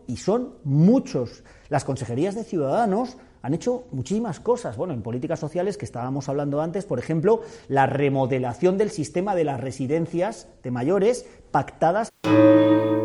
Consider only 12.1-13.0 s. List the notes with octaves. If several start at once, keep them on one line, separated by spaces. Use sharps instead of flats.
A2 D#4